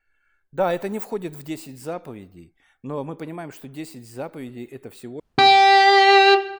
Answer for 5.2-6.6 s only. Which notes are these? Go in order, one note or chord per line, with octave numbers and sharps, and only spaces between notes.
G4